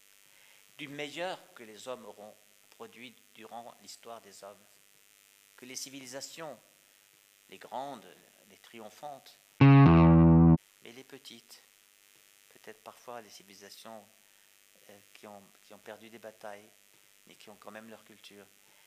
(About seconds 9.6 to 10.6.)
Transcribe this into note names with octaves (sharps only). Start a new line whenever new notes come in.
C#3
E2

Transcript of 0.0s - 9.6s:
du meilleur que les hommes auront produit durant l'histoire des hommes, que les civilisations, les grandes, les triomphantes,